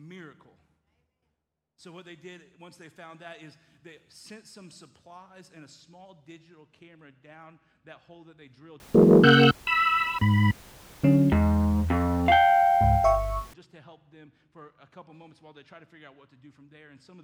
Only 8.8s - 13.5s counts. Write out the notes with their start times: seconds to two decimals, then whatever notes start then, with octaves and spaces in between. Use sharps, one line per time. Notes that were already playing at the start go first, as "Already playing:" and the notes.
8.94 E3 F#3 G#3 A#3
9.24 C#3 A#3 F#5 E6 F#6 G6
9.67 B5 E6
10.21 G#2 B5
11.03 D3 F#3 C#4
11.32 E2 G#2
11.90 F2
12.28 F5 G5
12.81 C#2 G#2
13.04 G1 E5 C#6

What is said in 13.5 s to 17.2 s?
just to help them for a couple moments while they try to figure out what to do from there. And some of